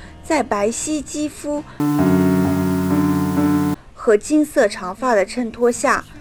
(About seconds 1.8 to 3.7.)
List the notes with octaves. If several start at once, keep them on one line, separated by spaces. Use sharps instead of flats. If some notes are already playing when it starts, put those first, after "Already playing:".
Already playing: D3
F#2
F#2
D3
D3